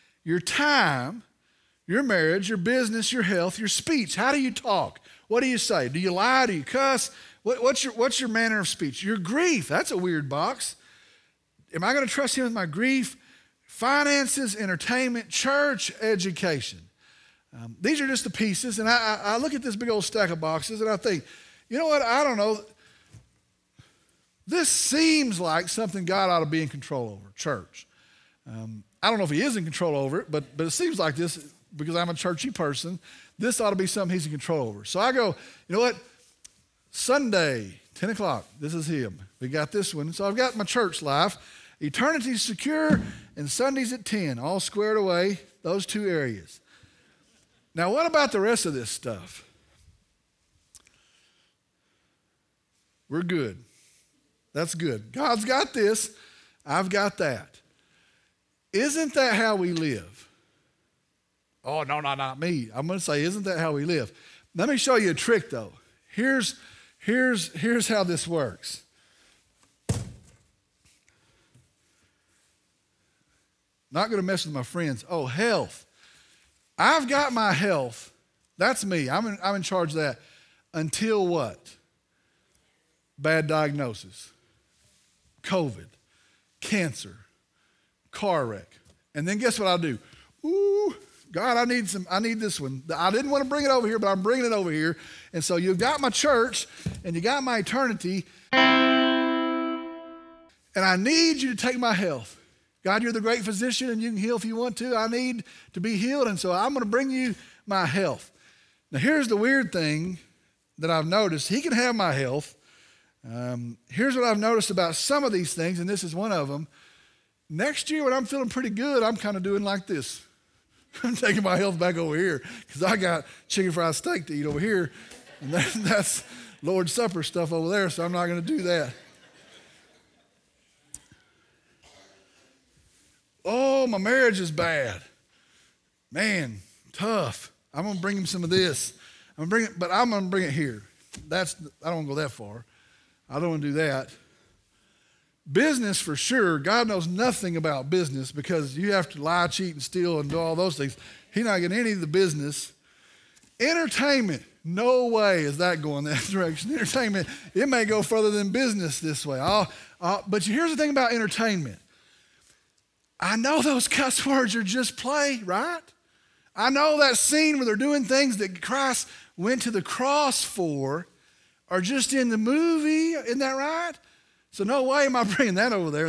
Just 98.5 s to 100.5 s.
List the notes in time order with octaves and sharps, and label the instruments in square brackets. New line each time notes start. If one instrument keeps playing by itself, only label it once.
[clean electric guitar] C4 E4